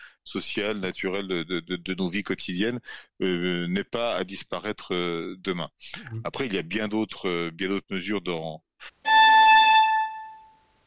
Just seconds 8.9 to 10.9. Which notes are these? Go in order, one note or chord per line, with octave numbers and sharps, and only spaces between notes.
A5